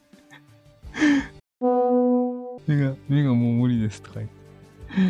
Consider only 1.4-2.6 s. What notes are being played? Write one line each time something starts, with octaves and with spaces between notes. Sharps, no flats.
B3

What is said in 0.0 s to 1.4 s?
な。